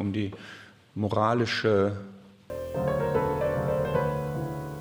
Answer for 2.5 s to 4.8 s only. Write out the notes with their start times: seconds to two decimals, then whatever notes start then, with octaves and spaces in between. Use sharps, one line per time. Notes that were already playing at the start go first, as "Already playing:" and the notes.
Already playing: E1 C5 D5
2.74 D2 C#3 F#3 C5
2.88 C#5
3.00 A#4 C5
3.14 E1 A4 B4
3.41 C5 D5
3.55 D2 C#3 F#3
3.68 C5 D5
3.85 C5
3.94 D2 B4 C#5
4.34 C#3 E3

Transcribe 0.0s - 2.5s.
um die moralische